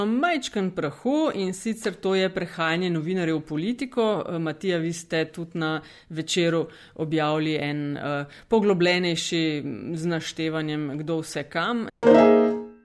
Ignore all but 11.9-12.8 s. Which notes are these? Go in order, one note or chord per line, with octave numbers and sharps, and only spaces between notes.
A#3 D#4 G#4 C5 E5